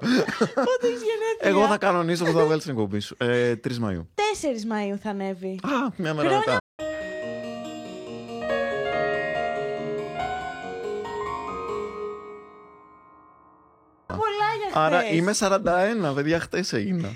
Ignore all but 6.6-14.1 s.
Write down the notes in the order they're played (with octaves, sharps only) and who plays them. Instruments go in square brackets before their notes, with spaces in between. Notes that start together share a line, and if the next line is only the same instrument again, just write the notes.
[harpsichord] D#4 [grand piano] D#5
[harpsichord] F#3
A#2
A#3
D#4
F#3
A#2
A#3
[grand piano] D#5
[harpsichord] A#3 [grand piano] C#5
[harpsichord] C#3
[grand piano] F5
[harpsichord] D#2 [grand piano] D#5
[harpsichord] F3
[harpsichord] A#3 [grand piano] F5
[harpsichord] C#3
D#2
F3
[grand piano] F5
[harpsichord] C4 [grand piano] F#5
[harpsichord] F3
F#2
G#3
[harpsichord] C4 [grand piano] A#5
[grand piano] C6
[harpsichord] F3 [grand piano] C#6
[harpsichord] F#2 [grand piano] D#6
[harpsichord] G#3 [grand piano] C#6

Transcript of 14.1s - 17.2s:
πολλά για χθες. Άρα είμαι 41, παιδιά, χτε έγινα.